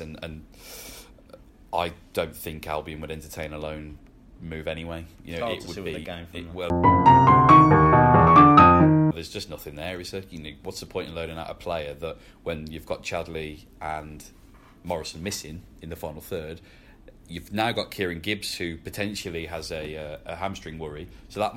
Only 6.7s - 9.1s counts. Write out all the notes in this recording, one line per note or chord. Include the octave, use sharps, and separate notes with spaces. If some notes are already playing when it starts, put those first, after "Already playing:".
Already playing: F2
F#1 B5
C3 A#5
D2 C6
D#3 C#6
D#2
B2
E2
C#6
D3 D6
F2 D#6
D#3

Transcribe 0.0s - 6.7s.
And, and I don't think Albion would entertain a loan move anyway. You know, it would be they're going from it- well.